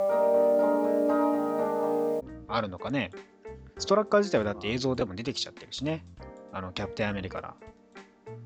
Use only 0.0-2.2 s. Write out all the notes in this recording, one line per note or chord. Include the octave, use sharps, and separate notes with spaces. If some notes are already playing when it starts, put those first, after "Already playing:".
Already playing: G3
A#3 D#4 A#4
D3
G#3 D#4 A#4
D3
G#3 D#4 A#4
D#3
A#3 D4 G#4
D#3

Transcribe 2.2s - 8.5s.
あるのかね。ストラッカー自体はだって映像でも出てきちゃってるしね。あの、キャプテンアメリカら